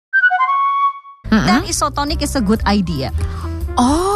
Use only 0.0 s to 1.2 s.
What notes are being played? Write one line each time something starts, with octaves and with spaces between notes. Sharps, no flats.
G6
F#6
F#5
C6
C#6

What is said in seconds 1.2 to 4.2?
dan isotonik is a good idea. Oh.